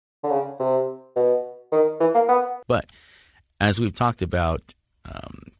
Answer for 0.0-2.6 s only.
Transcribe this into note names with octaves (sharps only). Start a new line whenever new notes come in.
D3
C#3
C3
B2
D#3
E3
A#3
B3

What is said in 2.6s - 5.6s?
But as we've talked about, um,